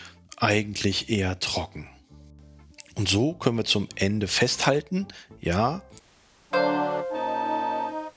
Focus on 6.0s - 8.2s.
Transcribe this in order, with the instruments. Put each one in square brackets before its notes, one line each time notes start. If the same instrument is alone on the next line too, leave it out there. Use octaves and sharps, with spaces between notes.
[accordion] D3 F#3 D4 [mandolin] C5 F5
[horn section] A#2 C#4 A5 [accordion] D#4